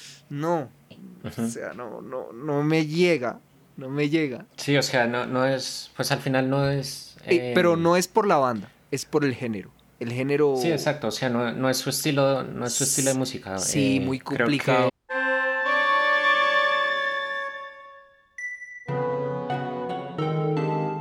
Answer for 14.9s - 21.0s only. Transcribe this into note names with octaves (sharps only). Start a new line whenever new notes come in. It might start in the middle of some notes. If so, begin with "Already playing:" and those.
C4 C5 A5
D4 C#5 D5 C#6 A6
B6
F2 C#3 B3 C#4 B4
F#2 C#3 F#4 F#5
F2 C#5 F#5
A#2 D#3 G#3 A4 A#4 G5
G#3 C4 D4 G4 G#4 F5 A5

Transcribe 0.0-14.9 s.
no, o sea, no, no, no me llega, no me llega. Sí, o sea, no, no es, pues al final no es... Eh, eh, pero no es por la banda, es por el género. El género. Sí, exacto, o sea, no, no es su estilo, no es su estilo de música. Sí, Eh, muy complicado.